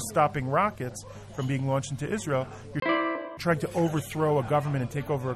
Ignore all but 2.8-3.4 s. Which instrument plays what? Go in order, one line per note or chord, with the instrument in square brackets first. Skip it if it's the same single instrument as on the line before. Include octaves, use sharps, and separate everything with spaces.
[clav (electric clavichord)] C5
E4
D5